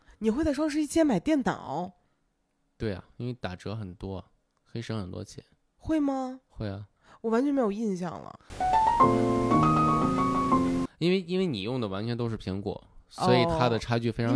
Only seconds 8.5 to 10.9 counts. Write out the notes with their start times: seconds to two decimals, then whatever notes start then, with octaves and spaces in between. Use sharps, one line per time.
8.60 F#5
8.73 A5
8.87 A#5
9.00 A#2 A3 C4 C6
9.51 D#2 D#3 A#3 C#6
9.63 D#6
9.76 D#6
9.88 C#6
10.01 C3 F#3 C4 D#6
10.18 C#6
10.35 C#6
10.51 F2 C3 F3 C4 C6